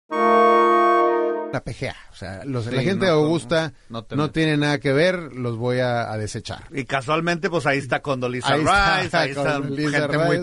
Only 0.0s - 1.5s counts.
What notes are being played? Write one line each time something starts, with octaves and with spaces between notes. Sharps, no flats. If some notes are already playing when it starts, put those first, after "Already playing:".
A3 D#4 F4 A#4 C#6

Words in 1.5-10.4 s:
la PGA, o sea, los, la gente no, de Augusta no tiene nada que ver, los voy a, a desechar. Y casualmente, pues ahí está Condoleezza Ahí está, Rice, ahí está gente muy